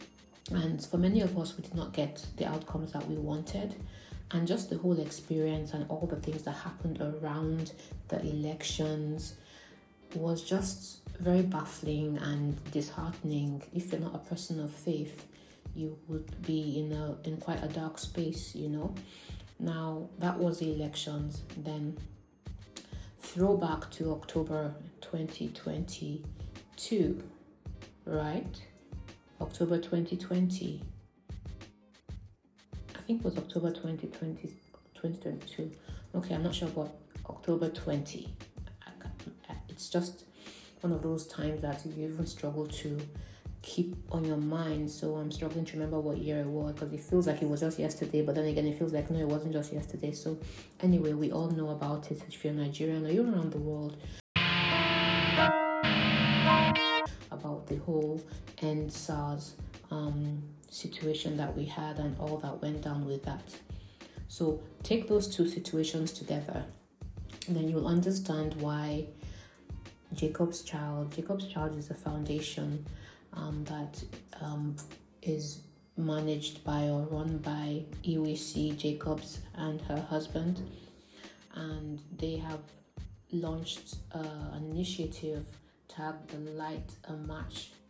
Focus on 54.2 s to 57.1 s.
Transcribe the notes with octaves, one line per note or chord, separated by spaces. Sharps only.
D3 F3
E4
D#4 E5 F5
D2 G#2
D#4 C6
A#4